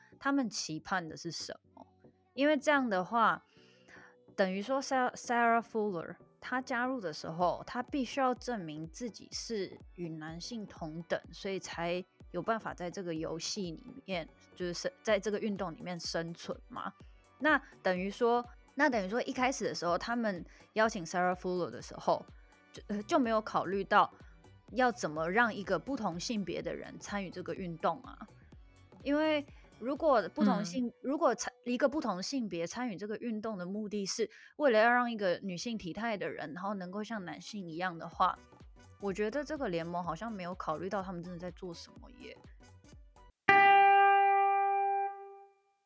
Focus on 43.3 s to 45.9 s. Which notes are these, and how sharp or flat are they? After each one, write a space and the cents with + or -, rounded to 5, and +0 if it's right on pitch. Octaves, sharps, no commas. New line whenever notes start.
G4 +20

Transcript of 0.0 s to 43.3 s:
他们期盼的是什么？因为这样的话，等于说 Sarah Fuller 她加入的时候，她必须要证明自己是与男性同等，所以才有办法在这个游戏里面，就是在这个运动里面生存嘛。那等于说，那等于说一开始的时候，他们邀请 Sarah Fuller 的时候，就就没有考虑到要怎么让一个不同性别的人参与这个运动啊，因为。如果不同性，嗯、如果一个不同性别参与这个运动的目的是为了要让一个女性体态的人，然后能够像男性一样的话，我觉得这个联盟好像没有考虑到他们真的在做什么耶。